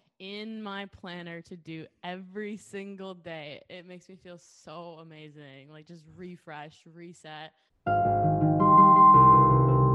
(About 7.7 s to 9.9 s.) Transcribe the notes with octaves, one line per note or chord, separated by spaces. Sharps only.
G#1 F5
G#1
D#3
D#3
G3 C6
G3 C6
G3 C6
C2 C6
C#2
C3
C4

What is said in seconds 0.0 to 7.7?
in my planner to do every single day. It makes me feel so amazing. Like just refresh, reset